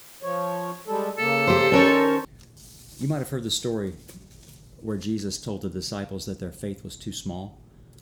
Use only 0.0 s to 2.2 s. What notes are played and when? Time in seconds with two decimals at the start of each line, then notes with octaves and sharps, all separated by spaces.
0.23 F3 C#5
0.87 G3 G#3 A4
1.18 C#3 A#3 A4
1.47 G4 C5
1.72 D#3 C#4 A#4 C5 C#5 A5